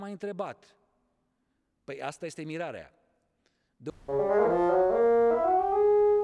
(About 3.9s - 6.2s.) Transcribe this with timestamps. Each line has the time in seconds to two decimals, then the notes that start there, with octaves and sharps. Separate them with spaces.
4.08 C#3
4.19 G3
4.30 G#3
4.39 A#3
4.45 E3
4.49 F3
4.70 F#3
4.91 A#3
5.31 E4
5.45 F#4
5.59 G4
5.72 G#4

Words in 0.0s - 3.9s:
mai întrebat? Păi asta este mirarea. De